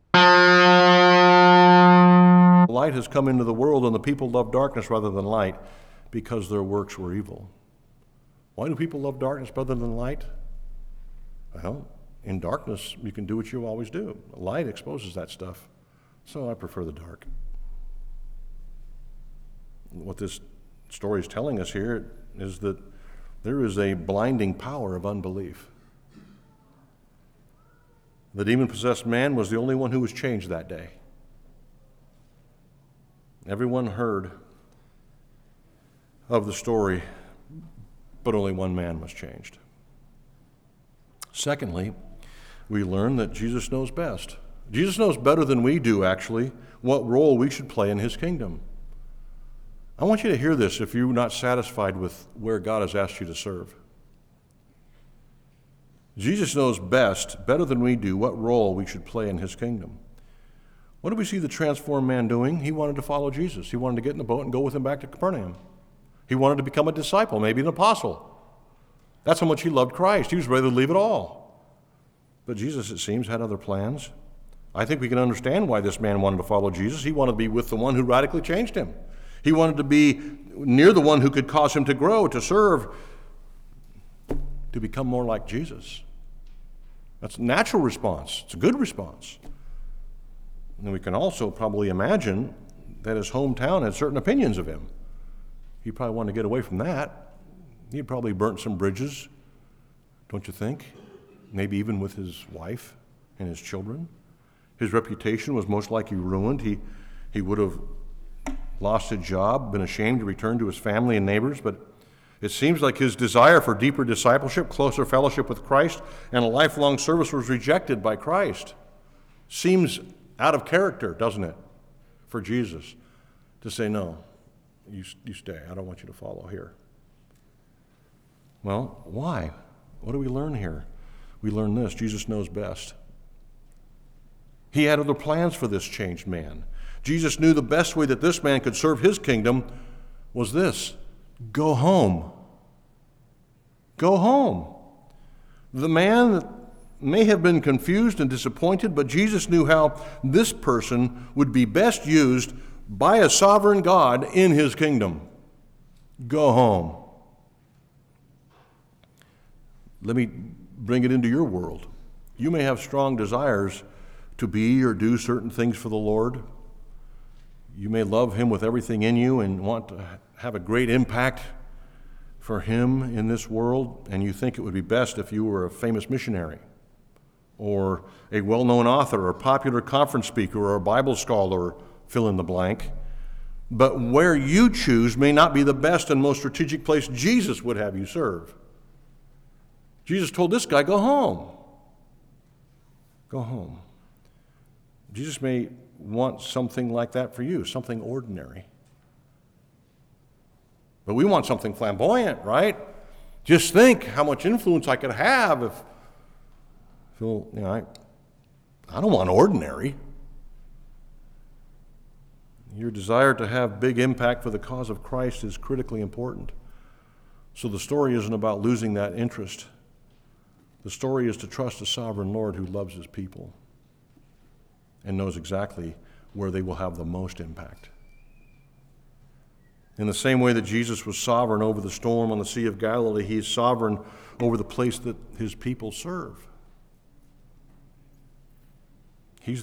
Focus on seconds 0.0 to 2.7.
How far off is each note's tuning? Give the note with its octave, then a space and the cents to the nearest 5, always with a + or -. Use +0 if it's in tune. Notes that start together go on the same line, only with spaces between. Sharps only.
F3 +40